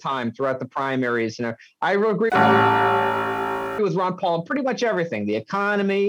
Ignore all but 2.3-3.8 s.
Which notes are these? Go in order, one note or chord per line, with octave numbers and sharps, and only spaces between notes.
A1 G3 F#5